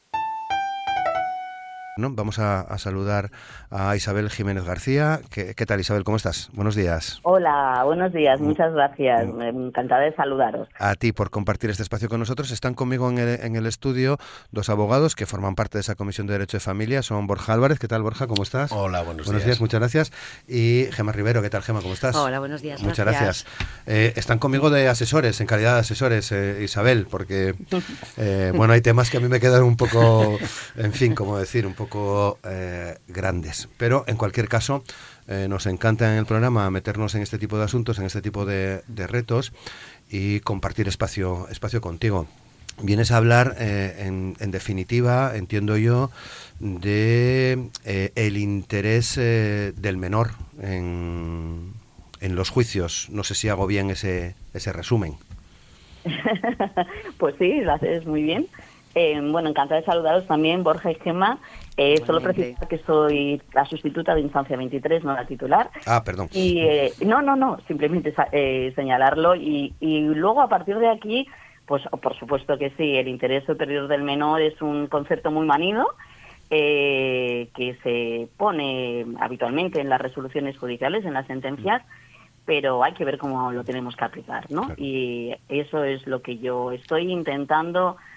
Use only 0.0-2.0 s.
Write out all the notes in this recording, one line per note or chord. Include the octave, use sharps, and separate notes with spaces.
A5
G5
G5
F#5
E5
F#5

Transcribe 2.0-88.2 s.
¿no? Vamos a, saludar a Isabel Jiménez García. ¿Qué, ¿Qué, tal Isabel? ¿Cómo estás? Buenos días. Hola, buenos días, muchas gracias. Encantada de saludaros. A ti por compartir este espacio con nosotros. Están conmigo en el, estudio dos abogados que forman parte de esa Comisión de Derecho de Familia. Son Borja Álvarez. ¿Qué tal, Borja? ¿Cómo estás? Hola, buenos, buenos días. Muchas gracias. Y Gema Rivero. ¿Qué tal, Gema? ¿Cómo estás? Hola, buenos días. Muchas gracias. Eh, están conmigo de asesores, en calidad de asesores, eh, Isabel, porque, eh, bueno, hay temas que a mí me quedan un poco, en fin, como decir, un poco grandes. Pero, en cualquier caso, nos encanta en el programa meternos en este tipo de asuntos, en este tipo de, retos y compartir espacio, espacio contigo. Vienes a hablar, eh, en, definitiva, entiendo yo, de eh, el interés eh, del menor en, en, los juicios. No sé si hago bien ese, ese resumen. pues sí, lo haces muy bien. Bueno, encantada de saludaros también, Borja y Gemma. solo preciso que soy la sustituta de Infancia 23, no la titular. Ah, perdón. Y no, no, no, simplemente señalarlo. Y, y luego a partir de aquí pues por supuesto que sí, el interés superior del menor es un concepto muy manido eh, que se pone habitualmente en las resoluciones judiciales, en las sentencias, pero hay que ver cómo lo tenemos que aplicar, ¿no? Y eso es lo que yo estoy intentando,